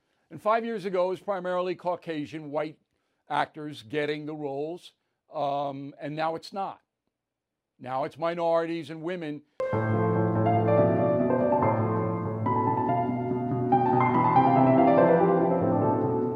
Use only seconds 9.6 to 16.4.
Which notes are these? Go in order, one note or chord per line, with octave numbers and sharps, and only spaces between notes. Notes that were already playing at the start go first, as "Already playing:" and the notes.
Already playing: C5
A2
F3
A2
A2
F5
F3
D5
B2 E5
B2 D5
B2 E5
C5
B2 D5
A5
A2 C6
F3
A2
A2
B2 B5
A5
B2 A5
A5
B2 F5
B2
B2
B2
B2 G5
A5
B2
C6
E3 B5
A5
C3 G5
F5
C3 E5
E5
E3 F5
D5
F3 C5
B4
F3 G4
F3 E4
C4
A2 C4
D4
B2 A4
B2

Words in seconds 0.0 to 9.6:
And five years ago, it was primarily Caucasian white actors getting the roles, um, and now it's not. Now it's minorities and women